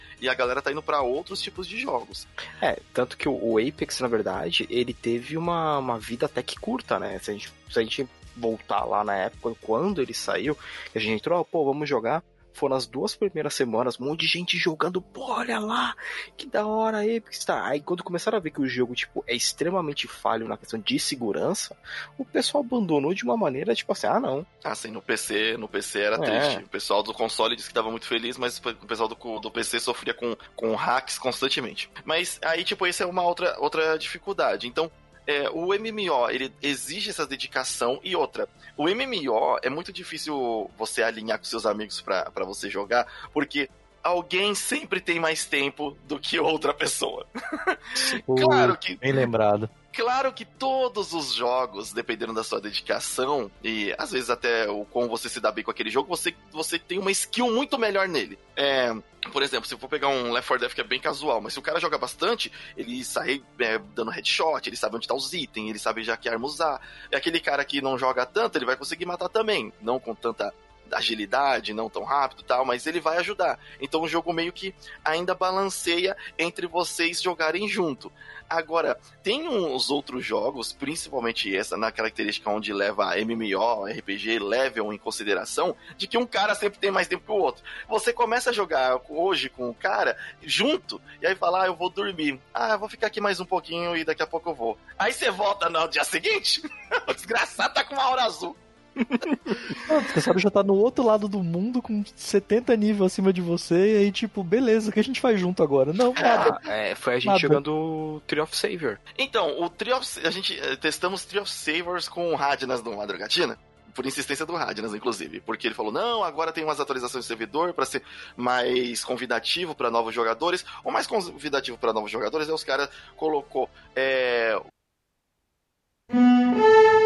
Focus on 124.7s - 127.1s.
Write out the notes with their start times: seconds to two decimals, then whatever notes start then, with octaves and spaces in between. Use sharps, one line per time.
126.12 B3
126.57 A4